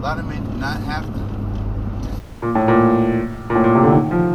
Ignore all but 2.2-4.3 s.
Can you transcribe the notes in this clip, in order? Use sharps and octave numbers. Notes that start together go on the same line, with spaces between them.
A#2
A2
A#2
A#2
A2
A#2
C3
D3
D#3
F3